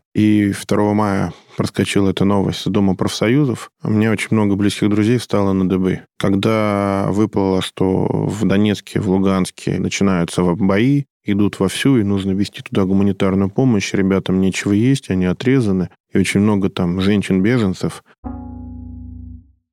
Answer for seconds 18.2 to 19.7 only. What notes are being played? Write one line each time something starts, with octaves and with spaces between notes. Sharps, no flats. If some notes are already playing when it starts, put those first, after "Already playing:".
C2 F#2 B3 C#4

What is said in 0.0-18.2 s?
И 2 мая проскочила эта новость с Дома профсоюзов. У меня очень много близких друзей встало на дыбы. Когда выплыло, что в Донецке, в Луганске начинаются бои, идут вовсю, и нужно вести туда гуманитарную помощь, ребятам нечего есть, они отрезаны, и очень много там женщин-беженцев,